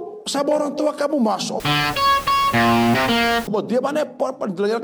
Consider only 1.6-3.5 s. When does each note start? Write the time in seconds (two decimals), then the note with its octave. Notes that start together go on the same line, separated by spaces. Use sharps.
1.65 D3
1.97 C#5
2.28 C#5
2.54 A#2
2.95 C3
3.08 A#3